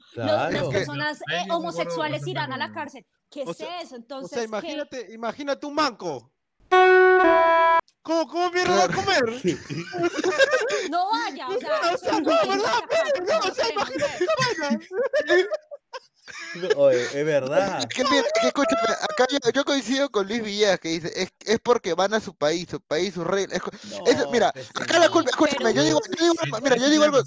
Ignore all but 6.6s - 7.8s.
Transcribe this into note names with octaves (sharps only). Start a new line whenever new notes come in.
F#4
F#4
E4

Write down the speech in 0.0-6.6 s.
Claro. Los, las personas eh, homosexuales irán a la cárcel, ¿qué es sea, eso? Entonces, o sea, imagínate, ¿qué? imagínate un manco.